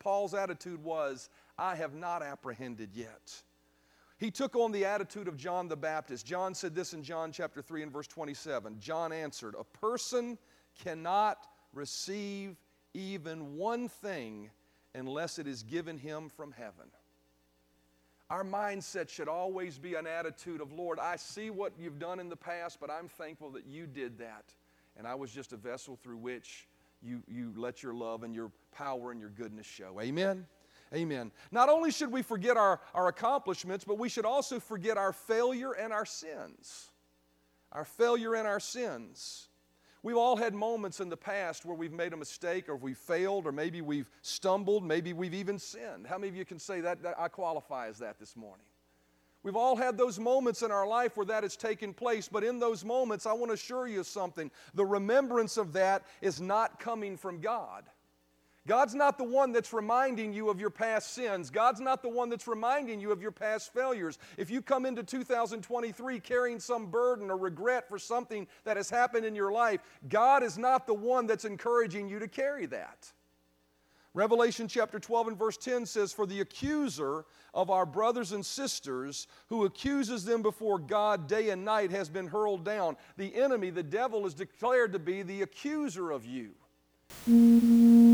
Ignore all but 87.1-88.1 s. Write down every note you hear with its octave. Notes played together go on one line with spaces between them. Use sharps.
A#3
A#3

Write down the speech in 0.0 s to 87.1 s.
Paul's attitude was, I have not apprehended yet. He took on the attitude of John the Baptist. John said this in John chapter 3 and verse 27. John answered, A person cannot receive even one thing unless it is given him from heaven. Our mindset should always be an attitude of, Lord, I see what you've done in the past, but I'm thankful that you did that. And I was just a vessel through which you, you let your love and your power and your goodness show. Amen? Amen. Not only should we forget our, our accomplishments, but we should also forget our failure and our sins. Our failure and our sins. We've all had moments in the past where we've made a mistake or we've failed or maybe we've stumbled, maybe we've even sinned. How many of you can say that, that I qualify as that this morning? We've all had those moments in our life where that has taken place, but in those moments, I want to assure you something. The remembrance of that is not coming from God. God's not the one that's reminding you of your past sins. God's not the one that's reminding you of your past failures. If you come into 2023 carrying some burden or regret for something that has happened in your life, God is not the one that's encouraging you to carry that. Revelation chapter 12 and verse 10 says, For the accuser of our brothers and sisters, who accuses them before God day and night, has been hurled down. The enemy, the devil, is declared to be the accuser of you.